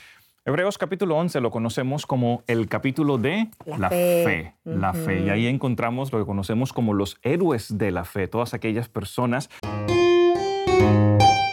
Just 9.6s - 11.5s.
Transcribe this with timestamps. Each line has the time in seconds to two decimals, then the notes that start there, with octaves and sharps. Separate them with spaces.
9.63 G#2
9.88 F4
10.35 G4
10.67 F#4
10.80 G#2
11.20 G5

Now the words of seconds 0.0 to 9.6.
Hebreos capítulo 11 lo conocemos como el capítulo de La la, fe. fe. La fe. Y ahí encontramos lo que conocemos como los héroes de la fe, todas aquellas personas